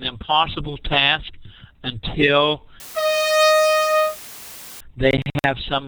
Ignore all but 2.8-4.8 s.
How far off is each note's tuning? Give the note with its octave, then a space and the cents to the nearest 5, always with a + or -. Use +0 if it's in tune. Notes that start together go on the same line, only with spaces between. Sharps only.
D#5 -5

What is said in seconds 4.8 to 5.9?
they have some